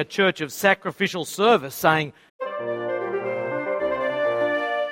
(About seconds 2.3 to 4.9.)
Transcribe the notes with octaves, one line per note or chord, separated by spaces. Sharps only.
C5
G3 D5
A#2
D5
D4
A#2 C5
G4
G3
G4
A#2 C5
C3
D4
G3
C2 D5
C3 C5
D5
D4
A#2
D4
A#3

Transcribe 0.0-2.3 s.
a church of sacrificial service, saying,